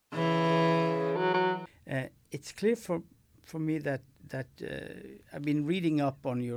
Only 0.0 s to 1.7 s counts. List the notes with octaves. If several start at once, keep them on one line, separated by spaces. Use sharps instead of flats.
C#3 E3
C#3
F#3
F#3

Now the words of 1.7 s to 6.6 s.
Uh, it's clear for for me that that uh, I've been reading up on your